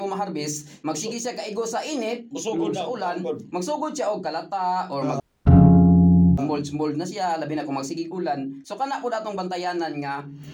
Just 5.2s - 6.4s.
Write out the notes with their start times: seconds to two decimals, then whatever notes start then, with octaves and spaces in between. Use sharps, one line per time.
5.47 F2 C#3